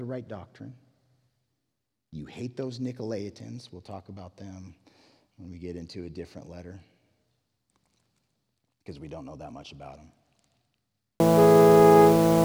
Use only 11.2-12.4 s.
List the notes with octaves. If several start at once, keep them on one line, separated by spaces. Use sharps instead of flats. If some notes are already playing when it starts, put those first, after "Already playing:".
Already playing: A2 E3
G#4